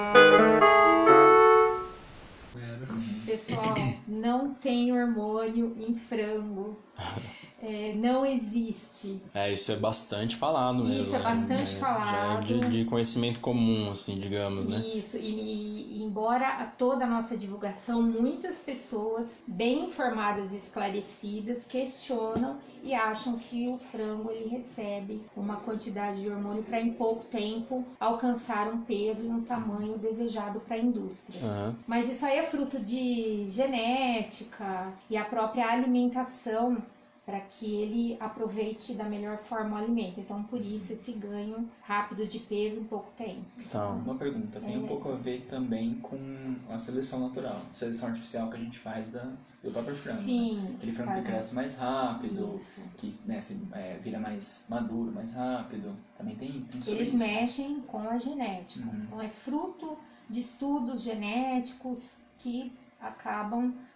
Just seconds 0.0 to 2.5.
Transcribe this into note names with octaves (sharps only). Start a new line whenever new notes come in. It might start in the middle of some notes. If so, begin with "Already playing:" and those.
Already playing: G#3
D#3 G#4 B4
G#4 B4
A3
A3 G#4
E4
C#3 F#4 A4